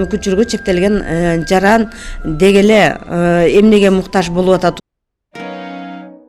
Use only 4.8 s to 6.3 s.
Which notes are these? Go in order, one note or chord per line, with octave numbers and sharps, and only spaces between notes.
F#3 B3 C#4 D#4 A#4 F5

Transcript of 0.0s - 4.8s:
мүмкүнчүлүгү чектелген жаран деги эле эмнеге муктаж болуп атат